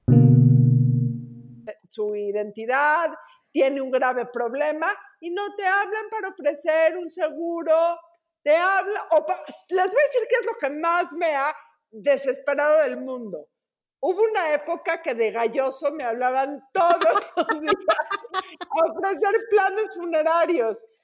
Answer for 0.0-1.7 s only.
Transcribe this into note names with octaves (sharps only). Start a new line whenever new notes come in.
B2 D3 A#3